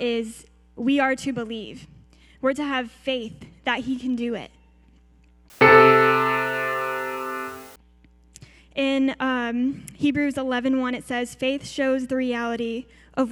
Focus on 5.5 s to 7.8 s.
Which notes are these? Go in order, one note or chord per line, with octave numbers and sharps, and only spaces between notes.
C3 A4 C#7